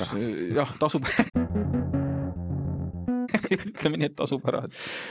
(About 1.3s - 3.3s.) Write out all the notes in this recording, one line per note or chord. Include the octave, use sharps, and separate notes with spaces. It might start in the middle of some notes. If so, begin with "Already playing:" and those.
F2 B3
F2
G#3
C#3
B3
F2
C#3 C#4
F2
F2
F2
C#3
F2
F2
F2
B3